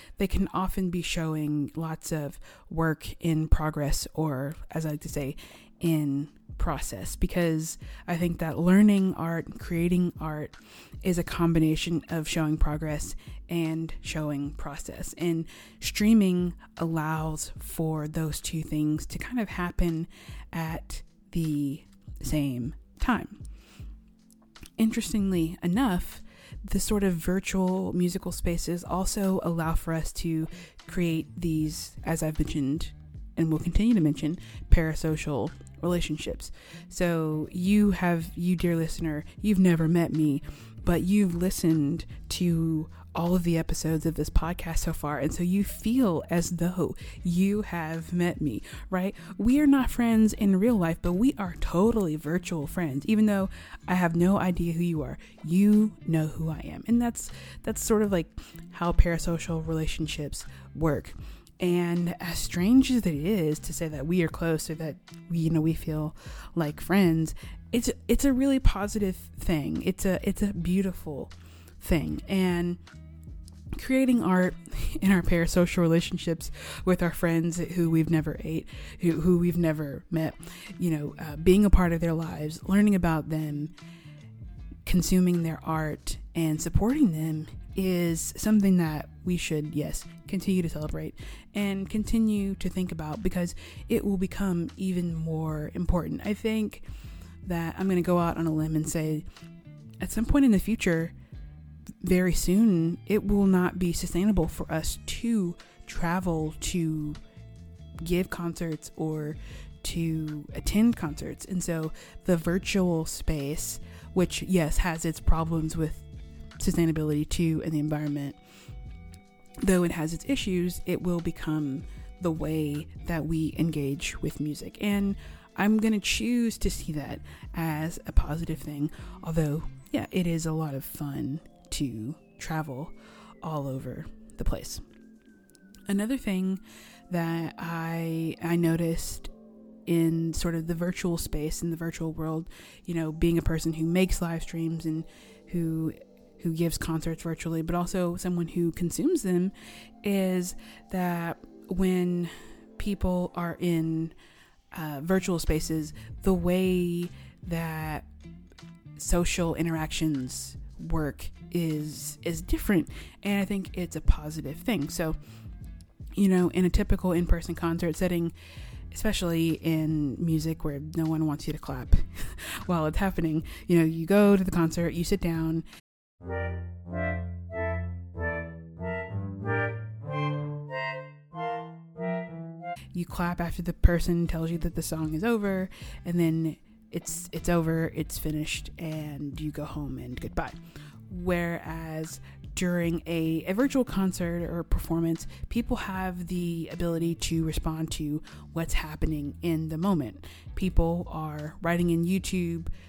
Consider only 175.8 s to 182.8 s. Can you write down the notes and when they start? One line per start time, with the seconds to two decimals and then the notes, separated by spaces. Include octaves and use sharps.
176.23 F2 G4 A#4 D5
176.87 F2 D4 F4 C5 E5
177.50 F2 E4 A4 E5
178.15 E2 E4 A4 D5
178.78 F2 A#4 E5 A5
179.10 G2
179.41 A2 D4 G4 A#4 D5
180.05 D3 C5 G5 C6
180.68 C5 E5 A#5
181.33 E3 A#4 F5 A5 C6
181.96 F3 A#4 E5 G5
182.28 E3
182.60 C5 F5